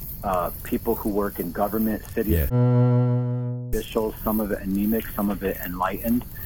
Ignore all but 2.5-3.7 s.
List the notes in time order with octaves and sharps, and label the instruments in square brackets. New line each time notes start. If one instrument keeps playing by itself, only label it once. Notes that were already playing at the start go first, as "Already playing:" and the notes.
Already playing: [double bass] B2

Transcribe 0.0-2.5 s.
uh, people who work in government, city Yes.